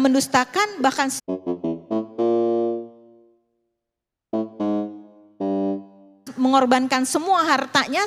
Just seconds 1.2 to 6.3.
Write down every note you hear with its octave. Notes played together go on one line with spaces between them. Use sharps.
F#2
F2
E2
A2
A#2
A2
G#2
G2